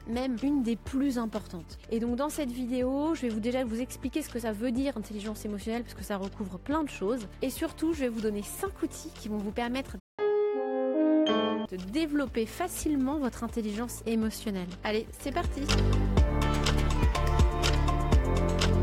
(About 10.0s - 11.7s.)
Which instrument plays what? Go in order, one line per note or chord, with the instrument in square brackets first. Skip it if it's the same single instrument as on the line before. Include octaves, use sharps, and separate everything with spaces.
[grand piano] G#4
[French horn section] C4
D#4
[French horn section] G#2 [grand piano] A3 G7